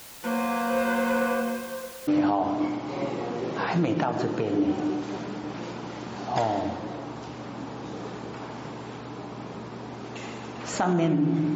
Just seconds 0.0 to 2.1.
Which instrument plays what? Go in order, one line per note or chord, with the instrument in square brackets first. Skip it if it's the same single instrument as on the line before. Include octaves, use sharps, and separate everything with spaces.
[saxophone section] F#3 B4 [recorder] A#3 [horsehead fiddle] C5